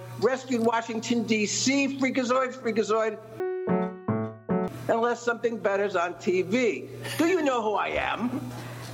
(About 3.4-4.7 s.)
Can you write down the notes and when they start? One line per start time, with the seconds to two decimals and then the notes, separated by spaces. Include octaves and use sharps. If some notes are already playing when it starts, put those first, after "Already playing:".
Already playing: F#4
3.67 F#3 A3
4.08 A2
4.49 F#3 A3